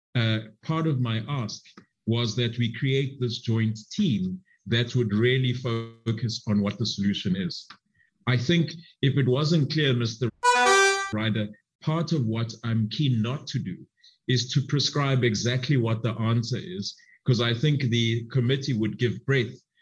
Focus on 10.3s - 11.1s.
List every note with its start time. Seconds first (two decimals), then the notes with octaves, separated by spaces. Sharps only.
10.44 B4
10.55 B3
10.65 G4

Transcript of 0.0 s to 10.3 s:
uh, part of my ask was that we create this joint team that would really focus on what the solution is. I think if it wasn't clear, Mr.